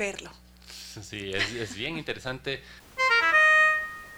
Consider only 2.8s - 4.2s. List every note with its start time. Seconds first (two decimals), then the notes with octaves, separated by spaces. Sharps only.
2.99 C5
3.10 A#4
3.21 E4
3.33 D#5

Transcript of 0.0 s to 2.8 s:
verlo. Sí, es, bien interesante.